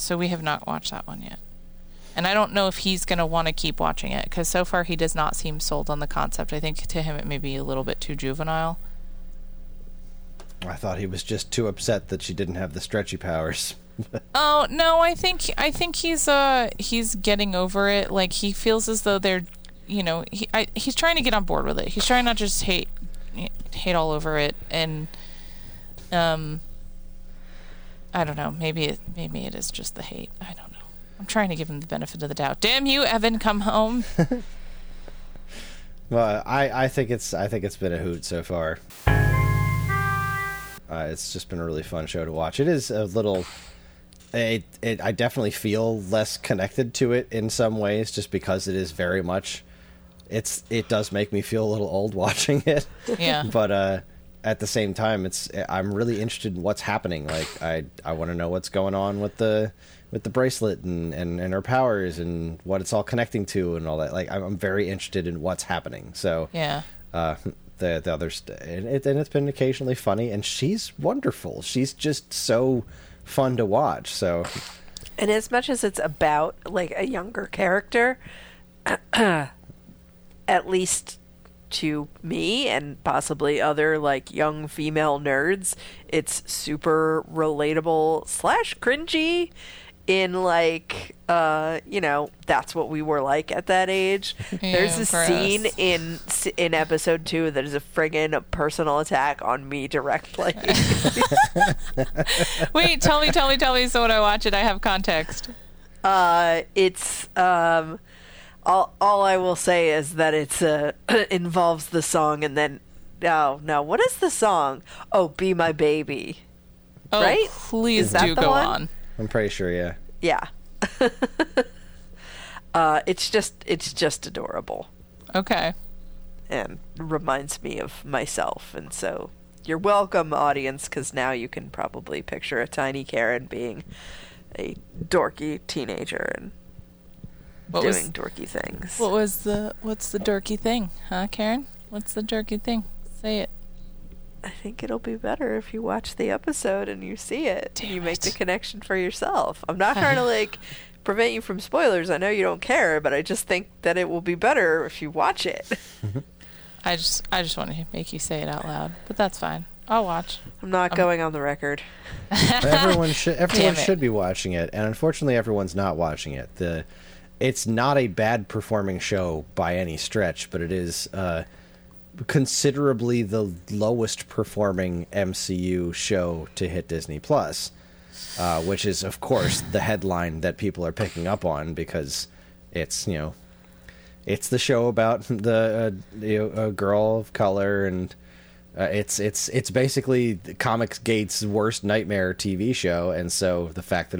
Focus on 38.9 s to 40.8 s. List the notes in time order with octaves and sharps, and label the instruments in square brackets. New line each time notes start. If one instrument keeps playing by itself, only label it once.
[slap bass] G#1 C#3 [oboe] G#5
[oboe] C6
G4